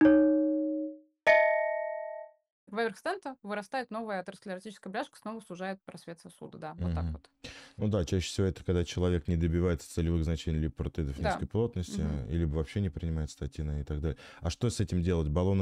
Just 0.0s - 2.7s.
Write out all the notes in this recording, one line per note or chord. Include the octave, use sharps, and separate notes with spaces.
D#4 C#5
D#5 E5 A5 A#6 C#7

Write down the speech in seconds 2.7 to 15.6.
поверх стента вырастает новая атеросклеротическая бляшка, снова сужает просвет сосуда, да, вот так вот. Ну да, чаще всего это когда человек не добивается целевых значений либо протеидов да. низкой плотности, угу. или вообще не принимает статины и так далее. А что с этим делать? Баллон